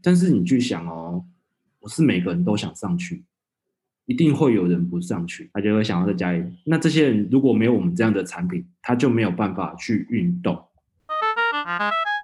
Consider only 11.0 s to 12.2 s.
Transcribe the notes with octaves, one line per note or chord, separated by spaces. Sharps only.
D#5
A4
A#4
D4
F3
G#3
E5
G#5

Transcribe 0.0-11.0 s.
但是你去想哦，不是每个人都想上去，一定会有人不上去，他就会想要在家里。那这些人如果没有我们这样的产品，他就没有办法去运动。